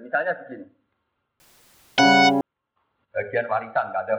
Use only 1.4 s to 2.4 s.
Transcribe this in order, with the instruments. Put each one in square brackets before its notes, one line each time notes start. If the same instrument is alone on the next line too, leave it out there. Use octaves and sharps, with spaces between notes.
[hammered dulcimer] C#3 G3 [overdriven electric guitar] F#5